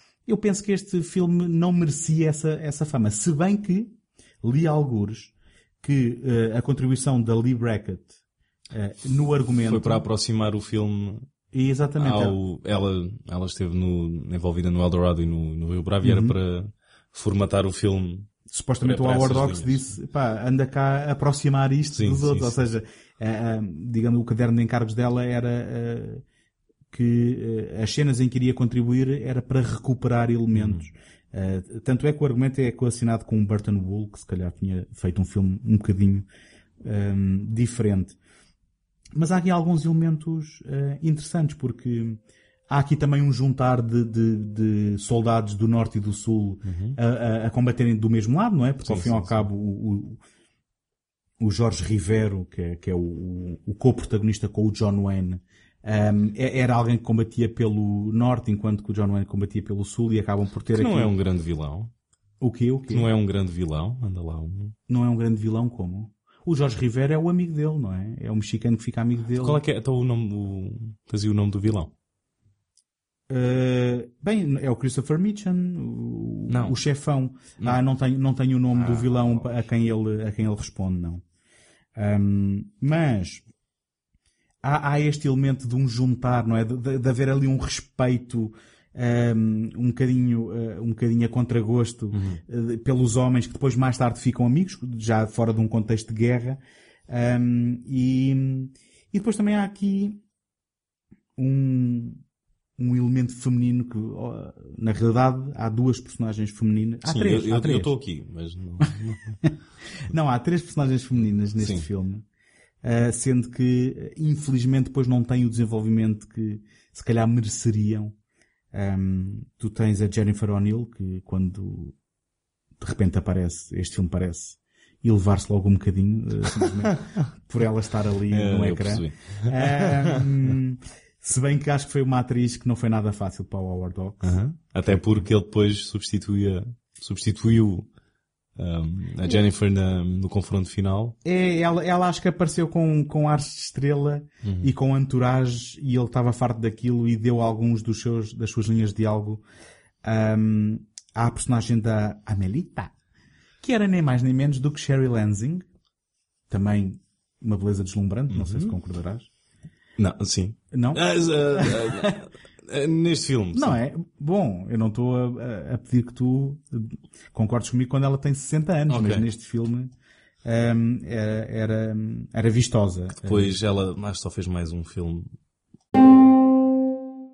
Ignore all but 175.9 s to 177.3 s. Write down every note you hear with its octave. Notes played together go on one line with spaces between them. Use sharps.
C4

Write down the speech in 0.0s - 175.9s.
eu penso que este filme não merecia essa, essa fama. Se bem que li algures que uh, a contribuição da Lee Brackett uh, no argumento... Foi para aproximar o filme Exatamente. Ao, ela, ela esteve no, envolvida no Eldorado e no, no Rio Bravo e era para formatar o filme. Supostamente o Howard Hawks disse, pá, anda cá a aproximar isto sim, dos outros. Sim. Ou seja, digamos, o caderno de encargos dela era que as cenas em que iria contribuir era para recuperar elementos. Uhum. tanto é que o argumento é coacionado com o Burton Bull, que se calhar tinha feito um filme um bocadinho um, diferente. Mas há aqui alguns elementos uh, interessantes, porque há aqui também um juntar de, de, de soldados do norte e do sul uhum. a, a, a, combaterem do mesmo lado, não é? Porque sim, ao fim e ao cabo o, o, Jorge Rivero, que é, que é o, o co-protagonista com o John Wayne, um, é, era alguém que combatia pelo norte, enquanto que o John Wayne combatia pelo sul e acabam por ter que aqui... não é um grande vilão. O quê? O quê? Que não é um grande vilão. Anda lá um... Não é um grande vilão como? O Jorge Rivera é o amigo dele, não é? É o mexicano que fica amigo dele. Qual é que é, então o nome, o, fazia o nome do vilão? Uh, bem, é o Christopher Mitchell, o, não. o chefão. Não. Ah, não tenho, não tenho o nome ah, do vilão a quem ele, a quem ele responde, não. Um, mas, há, há, este elemento de um juntar, não é? De, de, de haver ali um respeito, um, um bocadinho, uh, um bocadinho a contragosto uhum. uh, pelos homens que depois mais tarde ficam amigos, já fora de um contexto de guerra. Um, e, e depois também há aqui um, um elemento feminino que, na realidade, há duas personagens femininas. Há Sim, três. Eu, há três. eu estou aqui, mas não. não, há três personagens femininas neste Sim. filme. Uh, sendo que, infelizmente, depois não têm o desenvolvimento que se calhar mereceriam. Um, tu tens a Jennifer O'Neill, que quando de repente aparece, este filme parece, e levar-se logo um bocadinho, uh, por ela estar ali é, no ecrã. Um, se bem que acho que foi uma atriz que não foi nada fácil para o Howard Hawks. Uhum. Até porque ele depois substituía, substituiu um, a Jennifer na, no confronto final. É, ela, ela acho que apareceu com, com ars de estrela uhum. e com entourage e ele estava farto daquilo e deu alguns dos seus, das suas linhas de diálogo um, à personagem da Amelita, que era nem mais nem menos do que Sherry Lansing, também uma beleza deslumbrante, uhum. não sei se uhum. concordarás. Não, sim. Não? Uh, uh, eh, neste filme. Não sim. é? Bom, eu não estou a, a, pedir que tu concordes comigo quando ela tem 60 anos, okay. mas neste filme um, ehm, era, era, era vistosa. Depois ela mais só fez mais um filme